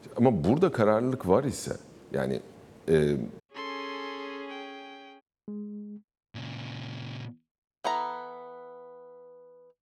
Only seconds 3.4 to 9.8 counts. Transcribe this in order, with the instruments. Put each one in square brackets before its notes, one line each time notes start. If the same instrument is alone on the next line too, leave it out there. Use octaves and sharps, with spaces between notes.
[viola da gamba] C#4 G#4 [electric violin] A4 C6
[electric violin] G5
[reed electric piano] G#3
[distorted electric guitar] A#2 C#3
[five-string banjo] E3 B3 A4 A#5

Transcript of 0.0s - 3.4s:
Ama burada kararlılık var ise yani e,